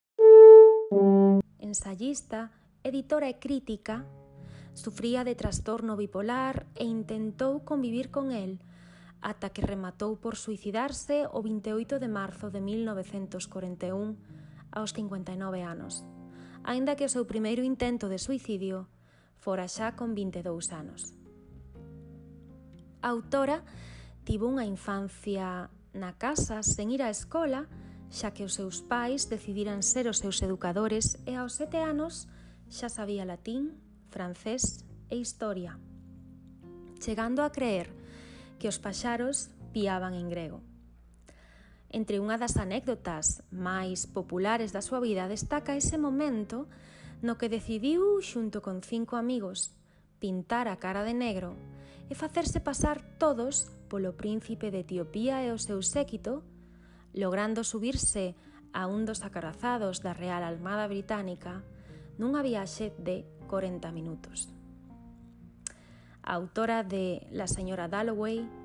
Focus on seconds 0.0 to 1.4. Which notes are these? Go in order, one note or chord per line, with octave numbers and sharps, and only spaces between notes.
A4
G3